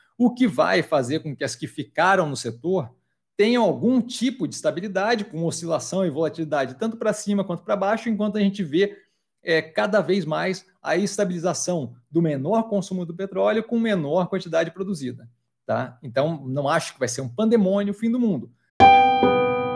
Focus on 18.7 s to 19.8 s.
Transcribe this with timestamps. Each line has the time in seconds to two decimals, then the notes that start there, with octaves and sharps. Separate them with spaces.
18.80 B3 G5
19.23 B3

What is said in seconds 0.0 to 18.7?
o que vai fazer com que as que ficaram no setor tenham algum tipo de estabilidade, com oscilação e volatilidade tanto para cima quanto para baixo, enquanto a gente vê é, cada vez mais a estabilização do menor consumo do petróleo com menor quantidade produzida. Tá? Então, não acho que vai ser um pandemônio, o fim do mundo.